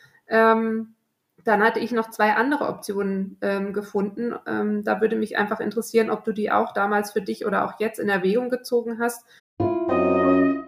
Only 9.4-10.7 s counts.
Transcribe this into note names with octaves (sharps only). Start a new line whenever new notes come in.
E4 F4
F#2 C4 D#5
C#4